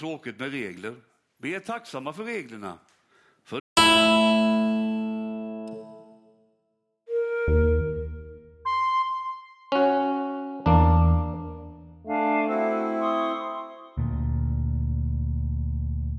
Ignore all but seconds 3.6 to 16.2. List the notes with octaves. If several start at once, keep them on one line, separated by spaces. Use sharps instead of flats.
A2 E4
A#4
D#2
C6
C#4 F#4
E2 A#3 D4
A3 D4 F5 G#5
C4 E4 F#4
C6 C#6 D#6
D2 A#2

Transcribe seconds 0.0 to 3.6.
tråkigt med regler. Vi är tacksamma för reglerna, för